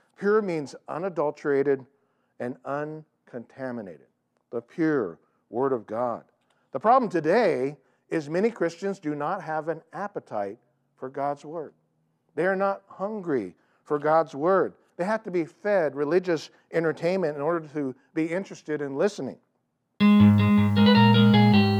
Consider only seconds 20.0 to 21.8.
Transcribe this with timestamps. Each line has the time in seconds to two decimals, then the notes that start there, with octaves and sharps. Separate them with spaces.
20.01 G#3
20.20 G#2
20.39 G#3
20.58 G#2
20.77 G#3 A#4
20.86 B4
20.95 A#2 A#4
21.14 G#3 A#4
21.33 A#2 G#4
21.53 G#2 G4